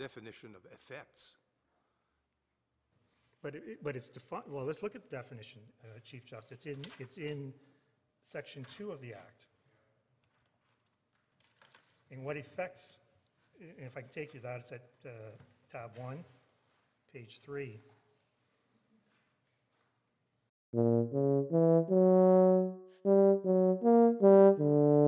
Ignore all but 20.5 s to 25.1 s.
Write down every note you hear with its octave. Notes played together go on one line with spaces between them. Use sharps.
A#2
C#3
E3
F#3
G3
F#3
A#3
G3
D3